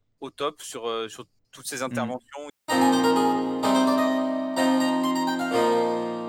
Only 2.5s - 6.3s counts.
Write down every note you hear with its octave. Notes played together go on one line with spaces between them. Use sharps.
A#2 F3 C4 D#4 A#5
G#5
C5
A#4
G#4
C3 G3 C4 D#4 G#4
C5
D5
D#5
F3 C4 D#4 A#5
A#5
C6
A#5
G5
F5
A#2 F3 A#3 D#4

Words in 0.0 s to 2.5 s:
au top sur, sur toutes ses interventions.